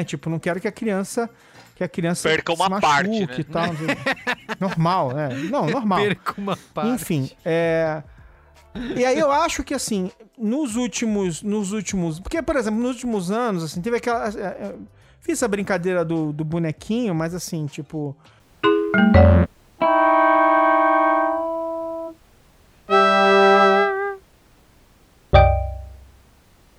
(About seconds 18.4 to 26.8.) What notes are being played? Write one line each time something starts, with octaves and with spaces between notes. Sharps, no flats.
E4 G#4 C6
G3 A3
F2 C#5 D5 F#5
D#4 E4 G5 C#6
G3 G4 E5
C2 F#2 D5 D#5 G5 D7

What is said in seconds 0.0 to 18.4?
Tipo, não quero que a criança que a criança Perca se uma machuque parte, né? e tal. normal, né? Não, normal. Perca uma parte. Enfim, é. E aí eu acho que assim, nos últimos, nos últimos, porque por exemplo, nos últimos anos, assim, teve aquela, é, é, fiz essa brincadeira do, do bonequinho, mas assim, tipo,